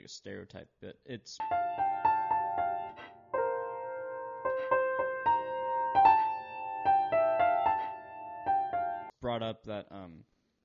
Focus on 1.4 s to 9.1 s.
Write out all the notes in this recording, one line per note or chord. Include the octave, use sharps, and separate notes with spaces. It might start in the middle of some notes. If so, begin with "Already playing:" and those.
Already playing: A5
F5
G5
A5
A5
F5
C5
A#4
C5
C5
C5
A#5
G5
A5
G5
E5
F5
A5
G5
F5